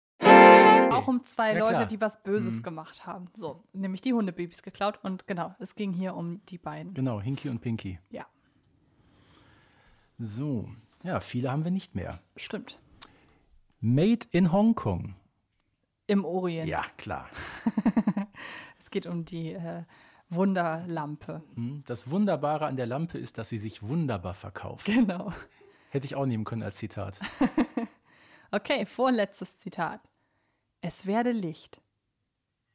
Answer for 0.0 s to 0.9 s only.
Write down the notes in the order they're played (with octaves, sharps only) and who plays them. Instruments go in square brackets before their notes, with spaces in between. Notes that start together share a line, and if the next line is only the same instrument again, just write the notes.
[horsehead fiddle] G3 A4 [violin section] A#3 C4 F4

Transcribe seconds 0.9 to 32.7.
auch um zwei Ja, Leute, klar. Mhm. die was Böses gemacht haben. So, nämlich die Hundebabys geklaut und genau, es ging hier um die beiden. Genau, Hinky und Pinky. Ja, So, ja, viele haben wir nicht mehr. stimmt. Made in Hongkong. Im Orient. Ja, klar. Es geht um die äh, Wunderlampe. Hm, Das Wunderbare an der Lampe ist, dass sie sich wunderbar verkauft. Genau. Hätte ich auch nehmen können als Zitat. Okay, vorletztes Zitat. Es werde Licht.